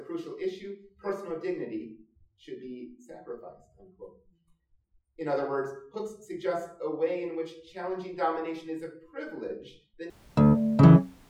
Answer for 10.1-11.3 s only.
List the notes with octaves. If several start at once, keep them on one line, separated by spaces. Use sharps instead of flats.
D2
C#3 E3